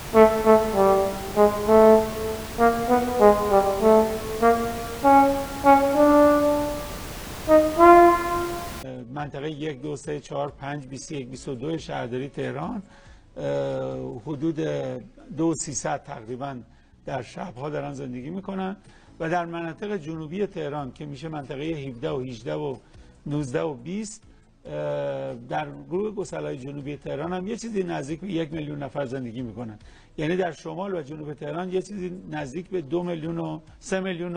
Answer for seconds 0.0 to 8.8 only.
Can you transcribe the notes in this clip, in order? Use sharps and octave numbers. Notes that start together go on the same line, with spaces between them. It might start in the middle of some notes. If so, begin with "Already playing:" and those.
A3
A3
G3
G#3
A3
A#3
B3
G#3
G3
A3
A#3
C#4
C#4
D4
D#4
F4